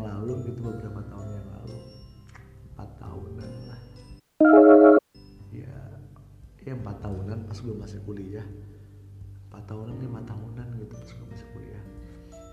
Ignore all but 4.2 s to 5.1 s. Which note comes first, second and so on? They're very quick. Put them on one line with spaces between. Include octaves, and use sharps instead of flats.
D#4 F5 E5 G#4 C#5